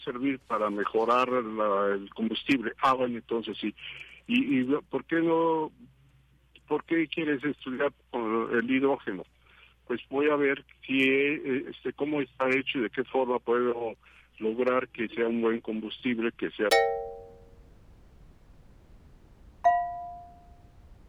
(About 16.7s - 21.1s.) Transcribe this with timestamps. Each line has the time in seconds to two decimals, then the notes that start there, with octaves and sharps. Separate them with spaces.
16.71 A#4 C#5 E5 G5 A#6
19.64 F5 B5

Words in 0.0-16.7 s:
servir para mejorar el combustible. Ah, bueno, entonces sí. ¿Y, y por qué no ¿por qué quieres estudiar el hidrógeno? Pues voy a ver si, eh, este, cómo está hecho y de qué forma puedo lograr que sea un buen combustible, que sea